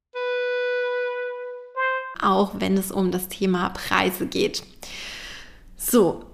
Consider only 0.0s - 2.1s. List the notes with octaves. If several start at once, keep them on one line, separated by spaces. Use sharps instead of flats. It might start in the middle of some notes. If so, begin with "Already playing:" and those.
B4
C5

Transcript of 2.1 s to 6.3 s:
auch, wenn es um das Thema Preise geht. So,